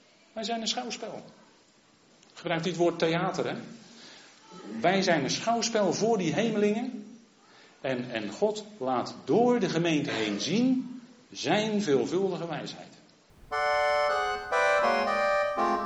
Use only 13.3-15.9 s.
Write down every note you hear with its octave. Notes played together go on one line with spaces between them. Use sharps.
A4 D5 F#5 C6
G#4 C5 F#5 F#6
B4 C5 D5 E5 G5
G#3 A#3 F#4 C#5 G#5 C6
D5 D#5 G5
G#3 A3 C4 F4 G4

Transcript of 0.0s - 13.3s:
Wij zijn een schouwspel. Gebruikt dit woord theater, hè? Wij zijn een schouwspel voor die hemelingen. En, en God laat door de gemeente heen zien zijn veelvuldige wijsheid.